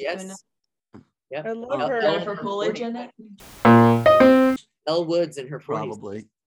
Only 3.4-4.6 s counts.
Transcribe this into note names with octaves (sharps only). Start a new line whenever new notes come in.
A#2
D#5
C4